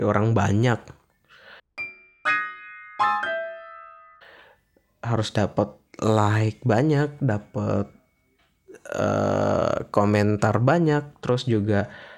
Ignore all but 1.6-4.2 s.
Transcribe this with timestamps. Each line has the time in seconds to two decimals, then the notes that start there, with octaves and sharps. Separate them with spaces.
1.78 D7
2.25 D#6 F#6 G#6 A#6 C7 D#7
2.99 G#5 C6 D#6 E6 A6
3.23 E5 G6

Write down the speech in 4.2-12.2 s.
Harus dapat like banyak dapat uh, komentar banyak terus juga